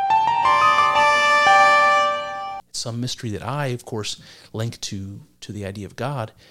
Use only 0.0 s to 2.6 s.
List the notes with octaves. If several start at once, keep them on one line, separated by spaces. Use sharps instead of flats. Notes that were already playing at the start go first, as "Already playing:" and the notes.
Already playing: G5
A5
A#5
D5 C6
D#6
D6
D5 A5
G5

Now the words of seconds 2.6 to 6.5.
It's some mystery that I, of course, link to to the idea of God.